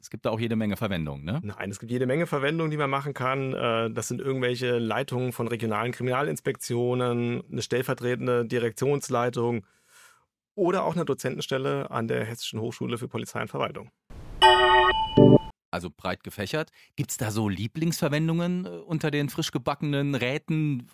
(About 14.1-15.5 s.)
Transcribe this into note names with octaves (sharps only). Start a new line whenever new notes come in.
F#4 D#5 A5 F#7
B2 D3 G3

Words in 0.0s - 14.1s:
Es gibt da auch jede Menge Verwendungen, ne? Nein, es gibt jede Menge Verwendungen, die man machen kann. Äh, das sind irgendwelche Leitungen von regionalen Kriminalinspektionen, eine stellvertretende Direktionsleitung oder auch eine Dozentenstelle an der Hessischen Hochschule für Polizei und Verwaltung.